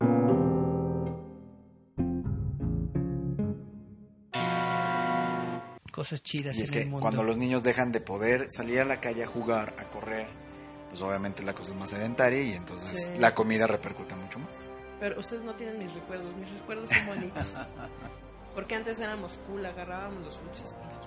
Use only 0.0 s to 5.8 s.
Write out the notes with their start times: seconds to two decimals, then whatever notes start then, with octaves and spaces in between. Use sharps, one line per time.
0.01 A#2 C#3 B3
0.28 E1 C4 G4
1.98 F1 F2 F3 C4
2.24 D1 A#1 G2 C#3
2.60 A1 E2 A2 C#3
2.95 C2 C#3 F3
3.39 G2 G#3
4.35 B2 F3 F#4 F5 B5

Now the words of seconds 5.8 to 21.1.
cosas chidas Y es en que el mundo. cuando los niños dejan de poder salir a la calle a jugar, a correr, pues obviamente la cosa es más sedentaria y entonces Sí. la comida repercute mucho más. Pero ustedes no tienen mis recuerdos, mis recuerdos son bonitos. Porque antes éramos cool, agarrábamos los frutis y los